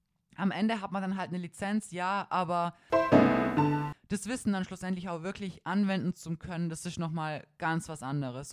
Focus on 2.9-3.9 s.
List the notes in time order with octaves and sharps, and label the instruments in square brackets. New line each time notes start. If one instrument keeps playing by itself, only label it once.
[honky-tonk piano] E4 C5 C6
[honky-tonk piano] C2 G#3 A3 [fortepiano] B3 C#4 D#4
[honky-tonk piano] D3 A5